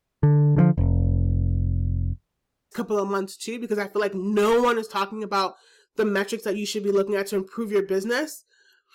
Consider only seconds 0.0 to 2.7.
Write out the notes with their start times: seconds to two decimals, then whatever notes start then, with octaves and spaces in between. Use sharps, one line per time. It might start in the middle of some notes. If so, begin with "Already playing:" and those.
0.23 D3
0.56 D3 D#3 F3
0.78 F1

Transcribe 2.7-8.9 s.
couple of months too, because I feel like no one is talking about the metrics that you should be looking at to improve your business.